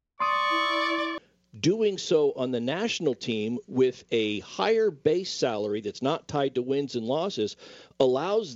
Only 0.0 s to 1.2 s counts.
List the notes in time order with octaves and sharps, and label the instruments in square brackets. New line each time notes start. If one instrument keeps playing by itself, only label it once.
[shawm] D5 [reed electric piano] C6 D#6 [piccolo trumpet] C#6
[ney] E4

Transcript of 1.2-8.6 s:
doing so on the national team with a higher base salary that's not tied to wins and losses allows